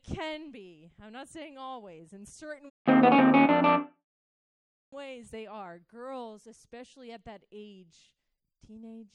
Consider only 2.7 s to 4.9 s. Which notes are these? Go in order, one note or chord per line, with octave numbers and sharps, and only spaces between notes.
D#2 C4
B3
C#4
D#2 C4
C#4
F2 D4
D4